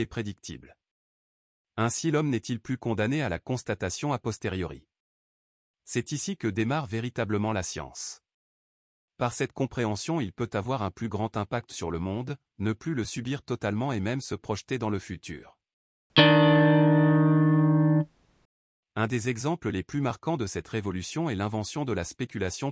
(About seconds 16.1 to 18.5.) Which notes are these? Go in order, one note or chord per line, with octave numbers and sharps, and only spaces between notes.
D#3 D4